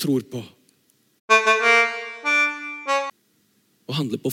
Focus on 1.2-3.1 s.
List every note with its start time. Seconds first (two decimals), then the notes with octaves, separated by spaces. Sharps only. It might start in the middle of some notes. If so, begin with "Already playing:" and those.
1.30 A3
1.46 A3
1.62 A#3
2.25 D4
2.87 C#4